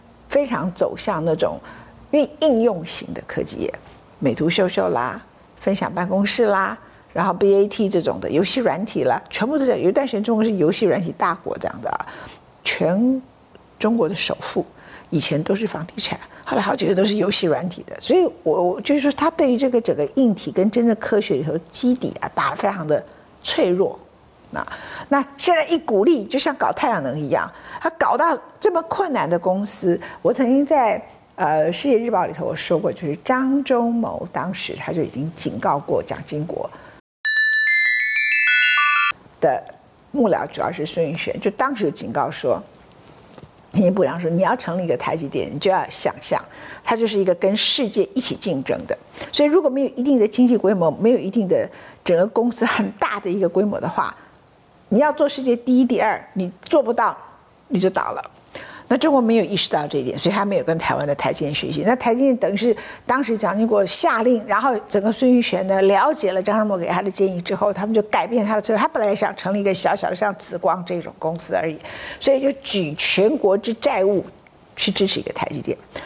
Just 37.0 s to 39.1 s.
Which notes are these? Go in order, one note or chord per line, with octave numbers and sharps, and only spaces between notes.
A6
A6
A6
C7
B6
C#7
D7
E7
F#6
F7
D6
F6